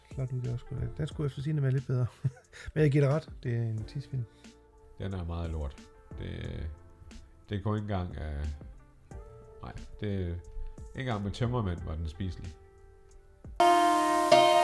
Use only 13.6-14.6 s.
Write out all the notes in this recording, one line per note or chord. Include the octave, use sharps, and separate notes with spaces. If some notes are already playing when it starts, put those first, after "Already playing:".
Already playing: D#4 F4
D#4 F4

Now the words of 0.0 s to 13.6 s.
flot udgave. da. Den skulle efter sigende være lidt bedre. Men jeg giver dig ret. Det er en tidsfilm. Den er meget lort. Det, det går ikke engang af... Nej, det ikke engang med tømmermænd var den spiselig.